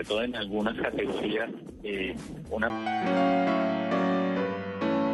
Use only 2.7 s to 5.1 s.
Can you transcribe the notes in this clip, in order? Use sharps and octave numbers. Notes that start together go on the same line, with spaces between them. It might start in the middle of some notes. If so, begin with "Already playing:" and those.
Already playing: A2 G5
F#5
F#3 A#3 C#4
F5
A2 E5
F#3 A#3 C#4 D5
G2 B4
E3 A3 C#4